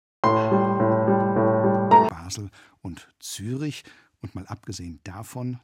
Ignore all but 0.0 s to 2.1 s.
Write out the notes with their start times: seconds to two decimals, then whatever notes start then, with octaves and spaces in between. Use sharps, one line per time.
0.24 A2 C6
0.51 G3
0.80 A2
1.08 G3
1.36 A2
1.64 G3
1.91 A3 A#5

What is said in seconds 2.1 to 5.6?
Basel und Zürich. Und mal abgesehen davon,